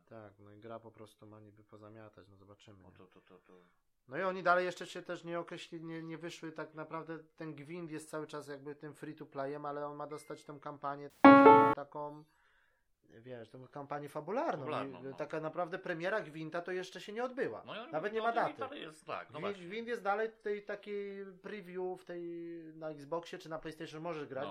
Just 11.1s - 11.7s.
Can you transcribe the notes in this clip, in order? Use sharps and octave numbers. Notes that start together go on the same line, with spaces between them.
C#4
A4